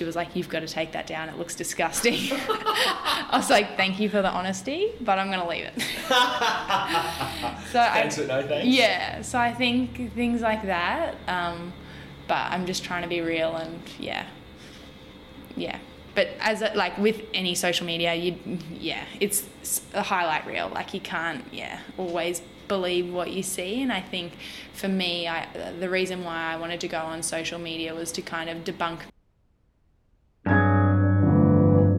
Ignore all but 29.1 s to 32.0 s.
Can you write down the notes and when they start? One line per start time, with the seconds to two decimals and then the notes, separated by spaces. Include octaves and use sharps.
30.46 G2 F#3 C4 G#4 G#5 G#6
31.22 G1 F2 E3 A3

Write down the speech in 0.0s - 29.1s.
was like, You've got to take that down. It looks disgusting. I was like, Thank you for the honesty, but I'm going to leave it. so thanks I, no thanks yeah, so I think things like that. Um, but I'm just trying to be real and yeah, yeah. But as a, like with any social media, you yeah, it's a highlight reel. Like you can't yeah always believe what you see. And I think for me, I the reason why I wanted to go on social media was to kind of debunk